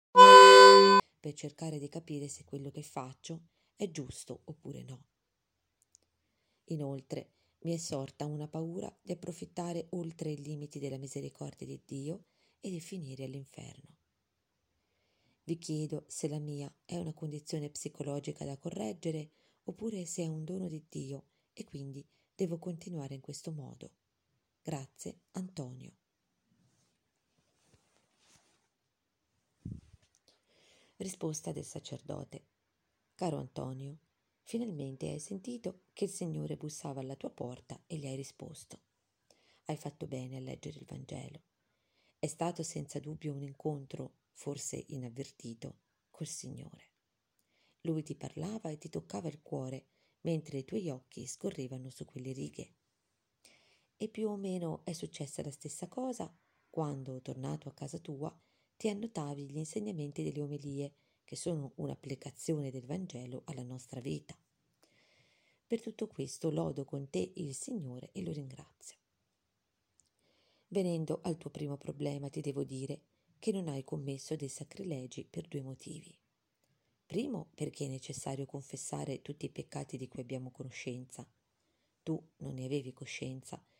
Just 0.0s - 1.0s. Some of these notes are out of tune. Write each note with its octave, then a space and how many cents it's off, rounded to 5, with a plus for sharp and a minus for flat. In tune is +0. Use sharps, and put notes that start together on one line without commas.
G3 +5 B4 +35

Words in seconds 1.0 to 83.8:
per cercare di capire se quello che faccio è giusto oppure no. Inoltre mi è sorta una paura di approfittare oltre i limiti della misericordia di Dio e di finire all'inferno. Vi chiedo se la mia è una condizione psicologica da correggere oppure se è un dono di Dio e quindi devo continuare in questo modo. Grazie, Antonio. Risposta del sacerdote. Caro Antonio, finalmente hai sentito che il Signore bussava alla tua porta e gli hai risposto. Hai fatto bene a leggere il Vangelo. È stato senza dubbio un incontro, forse inavvertito, col Signore. Lui ti parlava e ti toccava il cuore mentre i tuoi occhi scorrevano su quelle righe. E più o meno è successa la stessa cosa quando, tornato a casa tua, ti annotavi gli insegnamenti delle omelie, che sono un'applicazione del Vangelo alla nostra vita. Per tutto questo lodo con te il Signore e lo ringrazio. Venendo al tuo primo problema, ti devo dire che non hai commesso dei sacrilegi per due motivi. Primo, perché è necessario confessare tutti i peccati di cui abbiamo conoscenza. Tu non ne avevi coscienza,